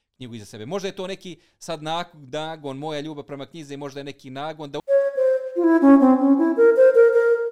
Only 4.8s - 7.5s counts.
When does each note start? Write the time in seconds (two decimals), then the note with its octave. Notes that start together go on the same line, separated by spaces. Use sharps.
4.88 C#5
5.16 C5
5.56 F4
5.64 E4
5.82 C#4
6.01 C4
6.20 C#4
6.39 E4
6.57 A#4
6.77 C5
6.95 A#4
7.13 A#4